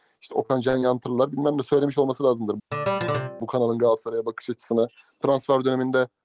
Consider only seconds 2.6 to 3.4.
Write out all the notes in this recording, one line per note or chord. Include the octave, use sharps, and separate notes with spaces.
D3
G3
F3
D3
C3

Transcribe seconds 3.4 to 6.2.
Bu kanalın Galatasaray'a bakış açısını transfer döneminde